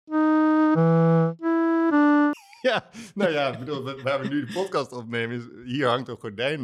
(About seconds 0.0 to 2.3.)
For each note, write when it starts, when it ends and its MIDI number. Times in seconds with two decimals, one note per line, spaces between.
0.11 0.74 63
0.76 1.27 52
1.42 1.88 64
1.92 2.30 62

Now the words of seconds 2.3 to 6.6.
Ja, nou ja, bedoel, waar we nu de podcast opnemen, is, hier hangt een gordijn